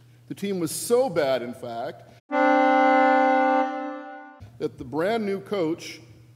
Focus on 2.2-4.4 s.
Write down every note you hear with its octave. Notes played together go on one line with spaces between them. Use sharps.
C4 D4